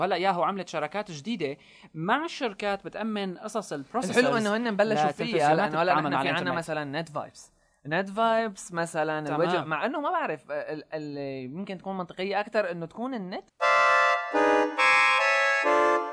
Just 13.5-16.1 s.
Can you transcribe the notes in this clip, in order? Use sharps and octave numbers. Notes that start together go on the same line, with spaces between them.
C5 D5 E5 F5 A5
D4 D#4 G#4 B4
C5 G#5 A#5 C#6 D6 E6
C#5 E5 G#5 A5
D4 F4 A4 C5 D5